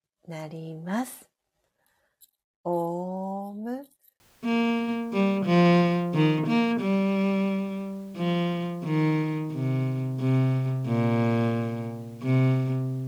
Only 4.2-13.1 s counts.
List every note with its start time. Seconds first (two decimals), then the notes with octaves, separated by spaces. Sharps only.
4.45 A#3
5.13 G3
5.46 F3
6.14 D#3
6.47 A#3
6.81 G3
8.17 F3
8.85 D#3
9.52 C3
10.20 C3
10.87 A#2
12.23 C3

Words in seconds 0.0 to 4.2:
なります。オーム